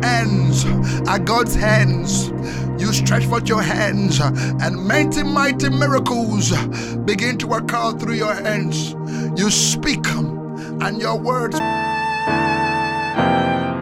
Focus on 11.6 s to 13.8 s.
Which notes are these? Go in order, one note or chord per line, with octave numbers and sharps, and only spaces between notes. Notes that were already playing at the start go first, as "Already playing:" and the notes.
Already playing: E2 D3 A3 E4 A5
E2 D3 A3 E4
F2 C3 E3 A#3 F4 G5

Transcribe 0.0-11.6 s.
hands are God's hands. You stretch forth your hands, and mighty, mighty miracles begin to out through your hands. You speak and your words